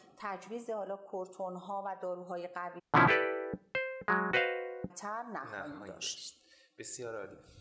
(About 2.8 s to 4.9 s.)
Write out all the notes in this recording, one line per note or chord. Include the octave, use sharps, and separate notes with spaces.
B2 D3 D#3 F3 C#4 E4
E4 G4 A4 B4 D5
C5
F#3 G#3
F#4 B4 C5 D#5 F5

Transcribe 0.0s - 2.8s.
تجویز حالا کورتون ها و داروهای قوی